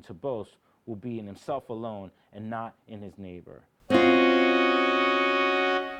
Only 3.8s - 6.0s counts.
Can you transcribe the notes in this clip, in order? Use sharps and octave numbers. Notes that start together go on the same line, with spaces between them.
C4 C#4 F4 F#4 D#5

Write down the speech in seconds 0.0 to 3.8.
to boast will be in himself alone and not in his neighbor.